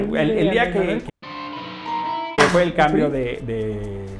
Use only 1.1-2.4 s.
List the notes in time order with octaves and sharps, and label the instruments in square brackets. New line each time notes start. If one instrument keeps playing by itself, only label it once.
[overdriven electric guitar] D4 C5
D#4 B4
[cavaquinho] A#5 C6
[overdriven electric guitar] E4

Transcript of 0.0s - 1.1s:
el, día que,